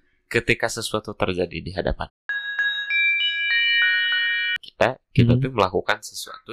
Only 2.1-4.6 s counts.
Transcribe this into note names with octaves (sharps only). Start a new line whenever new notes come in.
G#6
G#6
D7
F#7
A#6
F#6
F#6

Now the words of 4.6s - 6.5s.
kita kita Hmm. tuh melakukan sesuatu